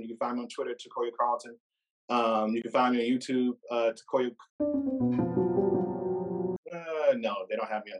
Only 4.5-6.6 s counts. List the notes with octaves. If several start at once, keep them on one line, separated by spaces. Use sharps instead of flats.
D4
C#4
C4
B2 B3
F3 F4
F#3 F#4
G3 G4
F#3 F#4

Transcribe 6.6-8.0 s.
Uh, no, they don't have me on.